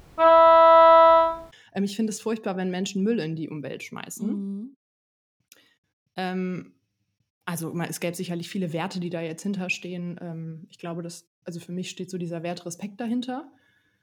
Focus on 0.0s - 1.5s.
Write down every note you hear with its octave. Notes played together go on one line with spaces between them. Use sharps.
E4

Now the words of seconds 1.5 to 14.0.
Ähm, ich finde es furchtbar, wenn Menschen Müll in die Umwelt schmeißen. Mhm. Ähm, also es gäbe sicherlich viele Werte, die da jetzt hinterstehen. Ähm, ich glaube, dass, also für mich steht so dieser Wert Respekt dahinter,